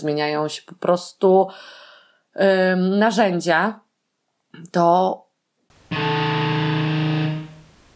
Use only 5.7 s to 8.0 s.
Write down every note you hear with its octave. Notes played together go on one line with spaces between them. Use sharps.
D#3 A4